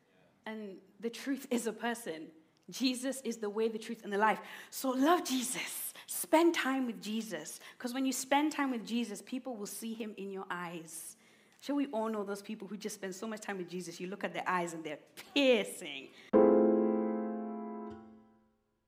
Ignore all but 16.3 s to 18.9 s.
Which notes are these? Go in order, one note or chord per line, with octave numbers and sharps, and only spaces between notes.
A3 C4 E4 F4 G#4 C5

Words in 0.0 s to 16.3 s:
And the truth is a person. Jesus is the way, the truth, and the life. So love Jesus. Spend time with Jesus. Because when you spend time with Jesus, people will see him in your eyes. Sure, we all know those people who just spend so much time with Jesus. You look at their eyes and they're piercing.